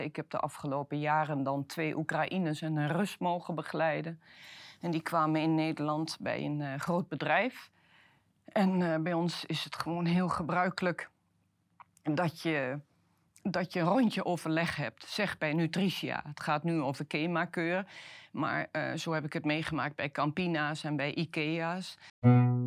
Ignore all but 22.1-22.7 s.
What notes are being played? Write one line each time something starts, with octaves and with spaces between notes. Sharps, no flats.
B2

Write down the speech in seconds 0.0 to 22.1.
Ik heb de afgelopen jaren dan twee Oekraïners en een Rus mogen begeleiden. En die kwamen in Nederland bij een uh, groot bedrijf. En uh, bij ons is het gewoon heel gebruikelijk dat je, dat je een rondje overleg hebt. Zeg bij Nutritia. Het gaat nu over KEMA-keur. Maar uh, zo heb ik het meegemaakt bij Campina's en bij Ikea's.